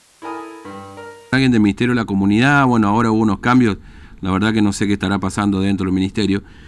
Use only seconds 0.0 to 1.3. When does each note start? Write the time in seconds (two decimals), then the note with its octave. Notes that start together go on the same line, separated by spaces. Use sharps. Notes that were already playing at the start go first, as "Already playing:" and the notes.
0.22 E4 A4 A#4 G#5 D#6
0.65 G2
0.97 A#4